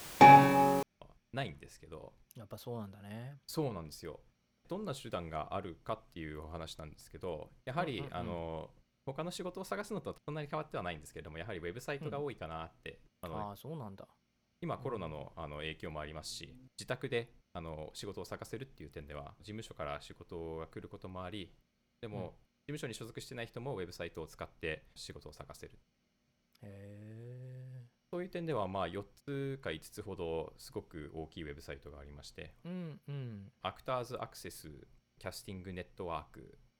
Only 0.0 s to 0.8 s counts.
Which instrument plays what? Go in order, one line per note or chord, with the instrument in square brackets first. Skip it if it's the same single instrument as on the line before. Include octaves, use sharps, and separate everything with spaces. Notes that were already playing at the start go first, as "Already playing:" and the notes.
[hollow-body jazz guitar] C#3 F#3 [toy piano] G#5